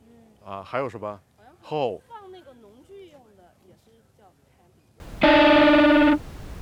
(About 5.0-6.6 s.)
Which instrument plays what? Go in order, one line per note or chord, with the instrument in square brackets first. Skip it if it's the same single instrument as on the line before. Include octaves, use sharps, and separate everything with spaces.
[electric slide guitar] D4 D#4